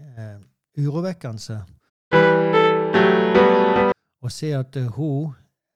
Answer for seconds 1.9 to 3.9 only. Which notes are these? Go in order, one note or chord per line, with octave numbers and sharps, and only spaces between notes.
E3 G3 B4
A4
F#3 A3 G4
G3 B3 F#4
G3 B3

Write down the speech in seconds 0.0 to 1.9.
eh, urovekkende